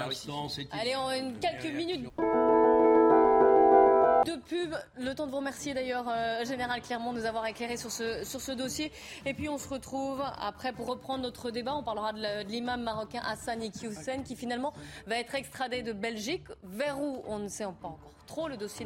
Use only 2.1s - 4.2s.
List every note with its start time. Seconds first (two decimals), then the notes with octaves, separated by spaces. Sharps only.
2.18 E4 A4
2.33 B3
2.48 E4 A4
2.63 B3
2.79 E4 A4
2.95 E4
3.10 G4 B4 F5
3.25 E4
3.40 G4 B4 F5
3.56 E4
3.72 G4 B4 F5
3.86 E4
4.02 G4 B4 F5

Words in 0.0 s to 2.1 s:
la Russie. Allez, en une, quelques minutes